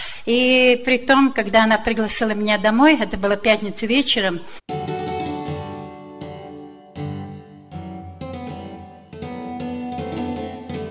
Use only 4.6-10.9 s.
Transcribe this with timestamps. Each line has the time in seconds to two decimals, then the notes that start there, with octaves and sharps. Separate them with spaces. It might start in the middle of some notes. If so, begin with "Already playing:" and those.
4.69 G2 D3 G3 F#4 A4
4.88 F#4 A4
4.99 G4
5.07 F#4 A4
5.20 E4
5.26 D4 F#4
5.45 G2 D3 G3
6.21 G2 D3 G3
6.95 G2 D3 G3
7.71 F#2 E3 G3
8.21 C4
8.33 B3
8.46 F#2 E3 G3 A3
9.13 A3
9.22 F#2 E3 G3 B3
9.60 B3 D4
9.92 B3
9.98 F#2 E3 G3 A3 C4
10.12 E4
10.16 B3 D4
10.36 A3 C4
10.69 B3
10.74 D3 G3 A3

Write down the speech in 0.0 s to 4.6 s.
И при том, когда она пригласила меня домой, это было пятницу вечером,